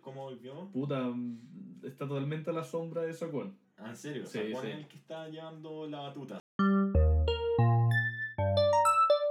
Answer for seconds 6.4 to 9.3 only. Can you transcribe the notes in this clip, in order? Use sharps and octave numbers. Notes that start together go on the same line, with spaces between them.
G3
D#2
A#4
A#2
A6
G2
D5
A#5
E6
D5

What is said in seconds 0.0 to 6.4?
¿Cómo volvió? Puta, está totalmente a la sombra de Saquon. Ah, ¿En serio? Sí, Saquon sí. es el que está llevando la batuta.